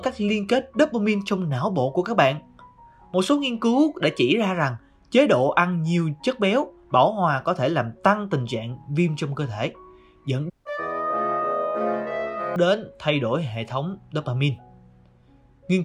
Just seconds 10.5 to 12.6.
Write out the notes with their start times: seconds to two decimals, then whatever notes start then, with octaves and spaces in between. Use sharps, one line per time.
10.67 D5
10.78 E2 D#5
11.09 C#3 F3 A3
11.41 E2
11.74 C#3 F3 A3
12.05 C#2 E5
12.27 D#5
12.37 C#3 F3 G#3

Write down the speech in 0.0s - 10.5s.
các liên kết dopamine trong não bộ của các bạn. Một số nghiên cứu đã chỉ ra rằng chế độ ăn nhiều chất béo bảo hòa có thể làm tăng tình trạng viêm trong cơ thể, dẫn